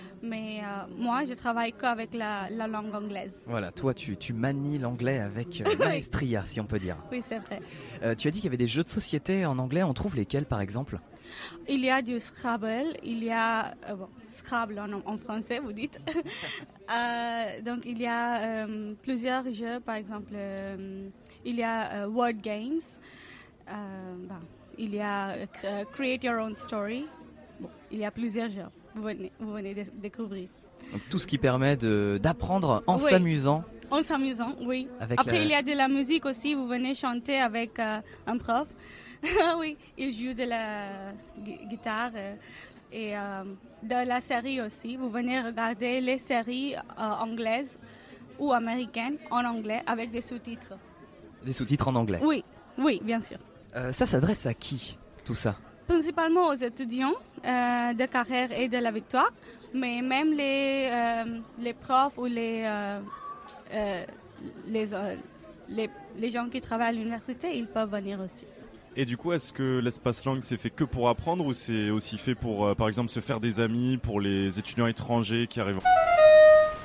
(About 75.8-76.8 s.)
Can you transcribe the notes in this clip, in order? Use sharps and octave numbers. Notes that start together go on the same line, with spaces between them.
F#5
E5
F5
D#5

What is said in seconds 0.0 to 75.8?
Mais euh, moi, je travaille qu'avec la, la langue anglaise. Voilà, toi tu, tu manies l'anglais avec euh, maestria, si on peut dire. Oui, c'est vrai. Euh, tu as dit qu'il y avait des jeux de société en anglais, on trouve lesquels par exemple? Il y a du Scrabble, il y a bon, Scrabble en, en français, vous dites. Donc il y a plusieurs jeux, par exemple, il y a Word Games, bon, il y a cr- Create Your Own Story. Bon, il y a plusieurs jeux. Vous venez, vous venez de découvrir. Donc, Tout ce qui permet d'apprendre en Oui. s'amusant. En s'amusant, oui. Avec Après, la- il y a de la musique aussi. Vous venez chanter avec euh, un prof. oui, il joue de la gui- guitare. euh, et euh, de la série aussi. Vous venez regarder les séries anglaises ou américaines en anglais avec des sous-titres. Des sous-titres en anglais. Oui, oui, bien sûr. Ça s'adresse à qui tout ça? Principalement aux étudiants de carrière et de la victoire, mais même les, euh, les profs ou les, euh, euh, les, euh, les, les gens qui travaillent à l'université, ils peuvent venir aussi. Et du coup, est-ce que l'espace langue c'est fait que pour apprendre ou c'est aussi fait pour, euh, par exemple, se faire des amis pour les étudiants étrangers qui arrivent